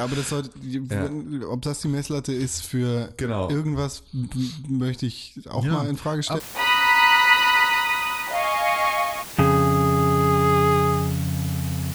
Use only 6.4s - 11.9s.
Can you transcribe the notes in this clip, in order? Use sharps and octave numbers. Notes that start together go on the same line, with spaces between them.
A#5 B5 D#6 F#6 B6
D#5 F5 G#5 C#6
F2 C#3 G#4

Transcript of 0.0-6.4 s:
Aber das sollte, ob das die Messlatte ist für Genau. irgendwas, möchte ich auch mal in Frage stellen.